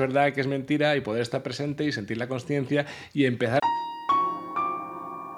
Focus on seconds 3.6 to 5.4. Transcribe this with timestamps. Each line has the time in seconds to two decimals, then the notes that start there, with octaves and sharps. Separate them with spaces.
3.62 A#5
4.09 C#6
4.56 D6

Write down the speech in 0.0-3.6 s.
verdad, qué es mentira y poder estar presente y sentir la conciencia y empezar